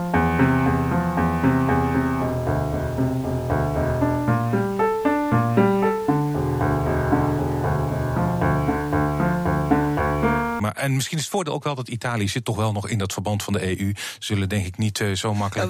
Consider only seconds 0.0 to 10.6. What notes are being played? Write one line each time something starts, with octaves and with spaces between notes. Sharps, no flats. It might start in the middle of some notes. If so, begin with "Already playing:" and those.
Already playing: F3
E2
C3
E2
F3
E2
C3
E2
C3
E1
D2
E1
C3
E1
D2
E1
D4
A#2
G3
A4
D4
A#2
G3
A4
D3
E1
D2
E1
D3
E1
D2
E1
F3
D2
D3
D2
F3
D2
D3
D2
A#3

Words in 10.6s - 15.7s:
Maar, en misschien is het voordeel ook wel dat Italië zit toch wel nog in dat verband van de EU. Zullen denk ik niet uh, zo makkelijk.